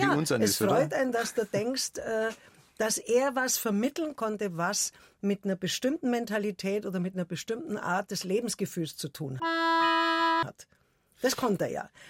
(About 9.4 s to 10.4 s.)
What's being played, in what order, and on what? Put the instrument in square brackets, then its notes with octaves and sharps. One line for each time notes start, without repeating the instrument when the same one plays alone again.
[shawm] E4 [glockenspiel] B5
[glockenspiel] D#6 A#6 D#7 F#7
B5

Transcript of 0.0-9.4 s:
ja, den unseren ist, oder? Es freut einen, dass du denkst, äh, dass er was vermitteln konnte, was mit einer bestimmten Mentalität oder mit einer bestimmten Art des Lebensgefühls zu tun